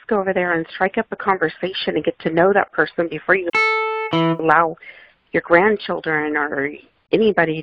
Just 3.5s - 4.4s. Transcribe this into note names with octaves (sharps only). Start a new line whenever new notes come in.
A4
E3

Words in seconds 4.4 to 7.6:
allow your grandchildren or anybody